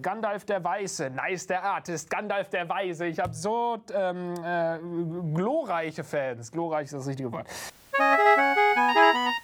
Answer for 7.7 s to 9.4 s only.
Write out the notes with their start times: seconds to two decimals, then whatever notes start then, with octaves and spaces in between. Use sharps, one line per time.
7.94 C#5
7.99 C#4 D#5
8.12 E5
8.18 G#4
8.25 E5
8.37 C#4 F#5
8.57 G#4
8.76 B3 G#5
8.88 A#5
8.95 E4 G#4 G#5
9.02 A#5
9.14 B3 B5
9.26 A#5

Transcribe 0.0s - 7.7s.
Gandalf Gandalf der Weiße, nice der Artist, Gandalf der Weise. Ich habe so ähm, äh, glorreiche Fans. Glorreich ist das richtige Wort.